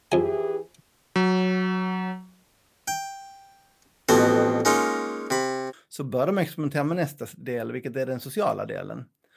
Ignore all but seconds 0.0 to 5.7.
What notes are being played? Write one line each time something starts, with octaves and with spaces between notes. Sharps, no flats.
F2 E3 G4 G#4 G#5
F#3
G5
A1 F2 B2 B3 C4 C5
G#3 A#3 C#4 D#4 F4
C3 B5